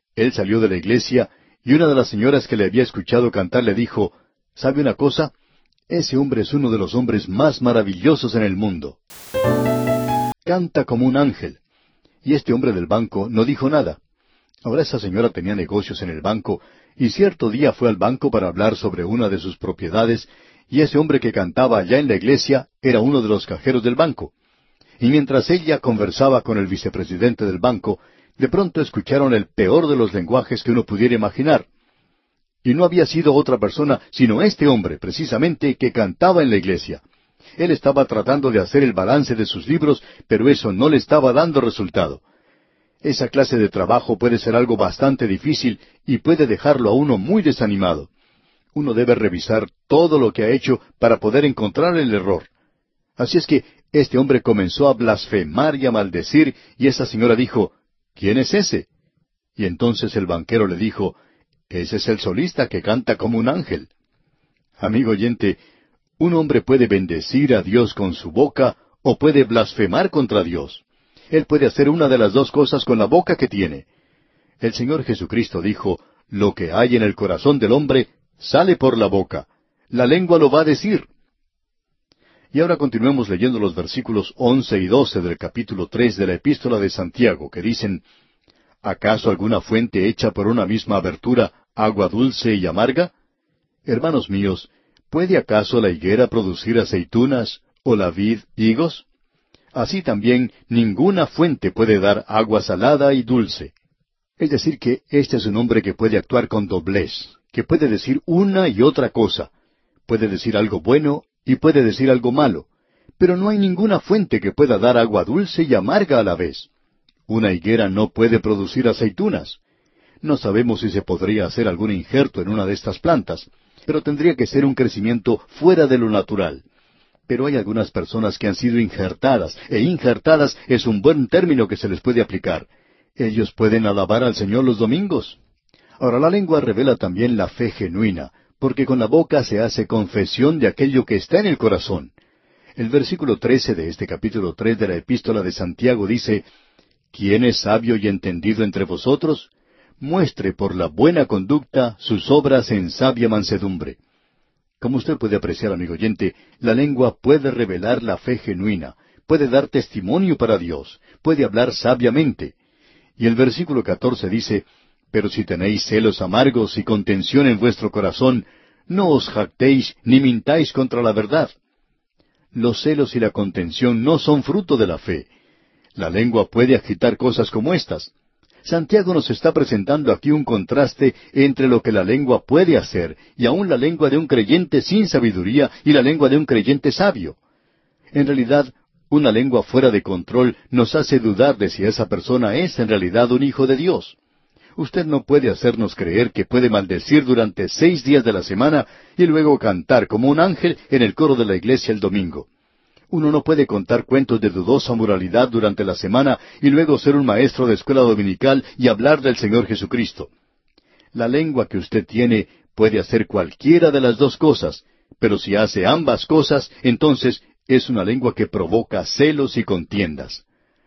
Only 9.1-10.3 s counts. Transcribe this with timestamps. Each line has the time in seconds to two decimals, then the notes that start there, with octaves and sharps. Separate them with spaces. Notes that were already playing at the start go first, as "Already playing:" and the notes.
9.34 C5
9.44 B2 A3 D4 D5
9.66 E5
9.87 E5
10.08 G#5